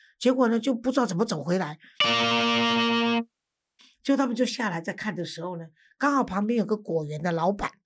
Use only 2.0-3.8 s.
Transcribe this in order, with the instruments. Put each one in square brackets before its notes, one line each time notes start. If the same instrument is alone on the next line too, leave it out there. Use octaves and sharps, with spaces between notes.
[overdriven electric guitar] A#3 D5